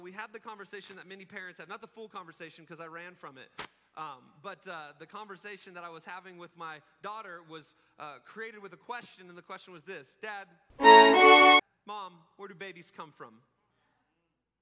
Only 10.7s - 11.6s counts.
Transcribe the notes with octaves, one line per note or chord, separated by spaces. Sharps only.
A3 C#4 E4 A#5
D4 F#4 A4 C#6